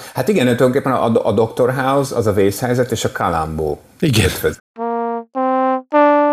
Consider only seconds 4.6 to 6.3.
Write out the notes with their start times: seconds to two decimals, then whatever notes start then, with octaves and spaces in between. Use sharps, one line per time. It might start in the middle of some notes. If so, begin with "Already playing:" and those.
4.79 A#3
5.36 C4
5.94 D4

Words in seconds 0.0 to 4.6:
Hát igen, tulajdonképpen a, a Dr. House, az a vészhelyzet, és a Columbo igen.